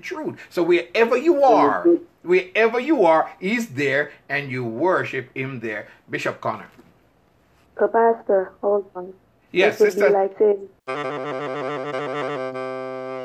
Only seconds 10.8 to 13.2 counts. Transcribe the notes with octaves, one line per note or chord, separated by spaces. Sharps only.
C3
D3
C3
D3
C3
D3
C3
D3
C3
D3
C3
D3
C3
D3
C3
D3
C3
D3
C3
D3
C3
C3